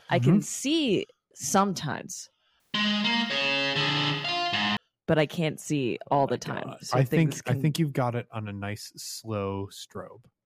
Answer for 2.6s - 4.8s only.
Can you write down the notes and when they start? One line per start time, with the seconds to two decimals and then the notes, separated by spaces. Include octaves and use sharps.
2.74 G#3
3.04 A#3
3.30 G#4 C#5
3.76 D3 G#4
4.25 F4 F5
4.53 G#2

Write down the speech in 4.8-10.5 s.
but I can't see all Oh the time. So I think things I think you've got it on a nice slow strobe.